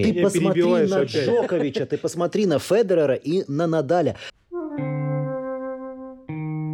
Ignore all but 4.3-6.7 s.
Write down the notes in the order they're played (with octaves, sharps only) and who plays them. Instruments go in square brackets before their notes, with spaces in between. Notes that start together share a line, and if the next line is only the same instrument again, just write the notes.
[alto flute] F4
D#4
D4
[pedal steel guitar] D3 [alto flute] C4
[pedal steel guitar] D#3